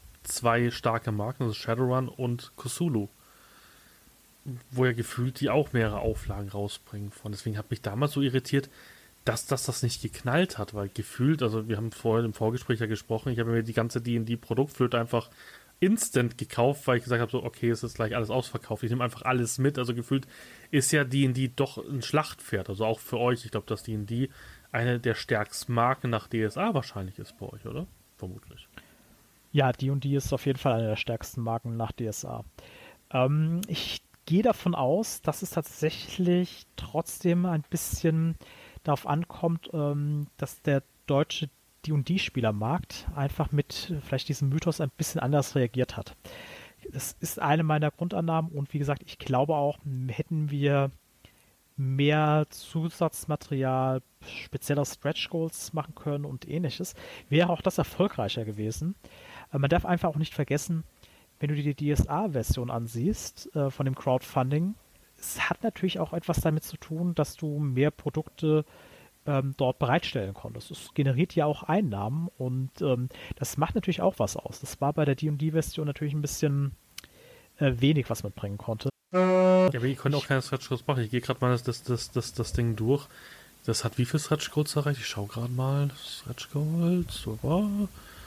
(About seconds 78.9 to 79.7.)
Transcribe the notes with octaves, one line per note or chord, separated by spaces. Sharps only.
F#3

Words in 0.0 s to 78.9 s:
zwei starke Marken, also Shadowrun und Cthulhu, wo ja gefühlt die auch mehrere Auflagen rausbringen von. Deswegen hat mich damals so irritiert, dass, dass das nicht geknallt hat, weil gefühlt, also wir haben vorhin im Vorgespräch ja gesprochen, ich habe mir die ganze D&D-Produktflöte einfach instant gekauft, weil ich gesagt habe, so, okay, es ist gleich alles ausverkauft. Ich nehme einfach alles mit. Also gefühlt ist ja D&D doch ein Schlachtpferd. Also auch für euch. Ich glaube, dass D&D eine der stärksten Marken nach DSA wahrscheinlich ist bei euch, oder? Vermutlich. Ja, D&D ist auf jeden Fall eine der stärksten Marken nach DSA. Ähm, ich gehe davon aus, dass es tatsächlich trotzdem ein bisschen darauf ankommt, ähm, dass der deutsche D&D-Spielermarkt einfach mit vielleicht diesem Mythos ein bisschen anders reagiert hat. Das ist eine meiner Grundannahmen und wie gesagt, ich glaube auch, hätten wir mehr Zusatzmaterial, spezielle Stretch Goals machen können und ähnliches, wäre auch das erfolgreicher gewesen. Aber man darf einfach auch nicht vergessen, wenn du dir die DSA-Version ansiehst äh, von dem Crowdfunding, es hat natürlich auch etwas damit zu tun, dass du mehr Produkte ähm, dort bereitstellen konntest. Es generiert ja auch Einnahmen und ähm, das macht natürlich auch was aus. Das war bei der D&D-Version natürlich ein bisschen äh, wenig, was man bringen konnte.